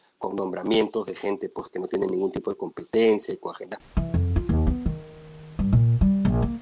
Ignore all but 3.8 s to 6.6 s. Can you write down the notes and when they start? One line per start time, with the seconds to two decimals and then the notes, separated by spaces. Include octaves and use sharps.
3.97 E3
4.14 F2
4.36 F4
4.49 D#2
4.67 B3
4.86 D#3
5.59 G2
5.73 A#2
6.01 G3
6.25 A#1
6.42 A#3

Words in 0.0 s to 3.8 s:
con nombramientos de gente pues, que no tiene ningún tipo de competencia y con agendas